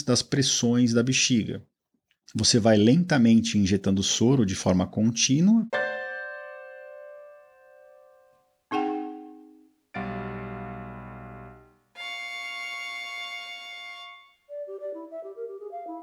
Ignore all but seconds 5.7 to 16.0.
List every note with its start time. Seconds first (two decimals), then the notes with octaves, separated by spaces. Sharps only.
5.73 C5 D5 F#5 G6 A6
8.71 C4 D#4 G#4 F#5 G5
9.94 B1 G3 F5 F#5 A6 D7
11.97 F5 C#6
14.49 D5
14.67 G4
14.80 D5
14.93 E4
15.10 E5
15.23 G4
15.36 A#4
15.47 G4
15.59 G#4
15.71 F5
15.87 E4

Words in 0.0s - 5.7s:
das pressões da bexiga. Você vai lentamente injetando soro de forma contínua